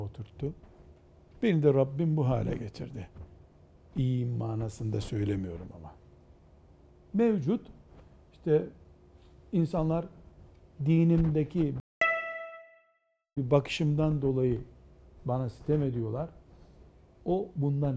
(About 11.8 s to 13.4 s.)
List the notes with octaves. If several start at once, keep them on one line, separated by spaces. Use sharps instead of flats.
E5